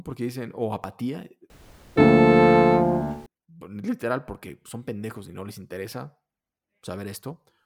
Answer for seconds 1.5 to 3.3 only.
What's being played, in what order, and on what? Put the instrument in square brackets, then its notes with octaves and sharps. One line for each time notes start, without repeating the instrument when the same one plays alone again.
[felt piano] D2 A#3 [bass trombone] F3 [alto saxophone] A4